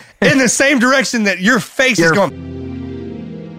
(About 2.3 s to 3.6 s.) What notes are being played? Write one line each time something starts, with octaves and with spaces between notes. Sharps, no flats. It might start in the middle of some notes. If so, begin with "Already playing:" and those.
Already playing: F2 C3 E3 G4
A#3
G#2 E3 A#3